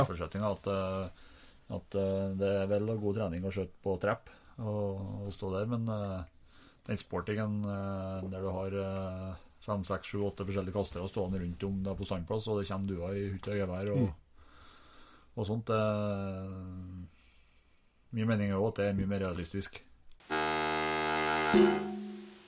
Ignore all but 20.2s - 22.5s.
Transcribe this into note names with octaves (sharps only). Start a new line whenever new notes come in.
D#2
G#3 F4 F#4